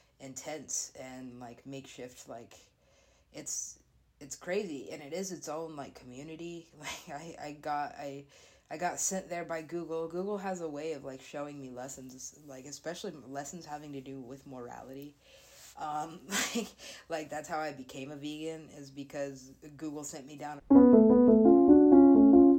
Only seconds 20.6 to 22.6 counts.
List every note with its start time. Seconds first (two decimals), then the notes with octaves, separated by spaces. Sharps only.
20.70 C#4
20.75 B3
20.93 A3
21.10 B3
21.28 A3
21.44 C#4 F4
21.68 D4 F#4
21.91 C#4 F4
22.15 A3 C#4
22.32 C#4 F4